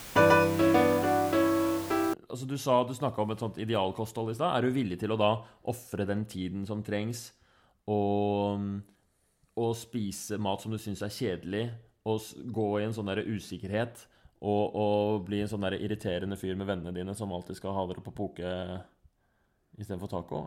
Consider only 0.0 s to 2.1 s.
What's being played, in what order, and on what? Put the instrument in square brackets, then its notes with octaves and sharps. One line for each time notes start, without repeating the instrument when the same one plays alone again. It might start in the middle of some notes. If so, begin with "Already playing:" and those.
[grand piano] G2 E3 B4 D5
B4 D5
C#4 E4
B3 D4
D4 F#4
C#4 E4
E4 G4